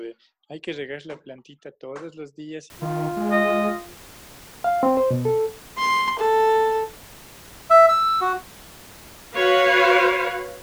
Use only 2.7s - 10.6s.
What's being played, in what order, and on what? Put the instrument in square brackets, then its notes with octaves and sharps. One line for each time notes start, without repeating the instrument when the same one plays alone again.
[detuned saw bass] D#3 [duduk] F4
[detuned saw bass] G#3
[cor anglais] D#5
[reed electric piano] F5
C4
C5
B2
A4
[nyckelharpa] C6
A4
[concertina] E5
E6
F#4
[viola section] F#4 B4 C#5 F5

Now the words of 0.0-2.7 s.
de hay que regar la plantita todos los días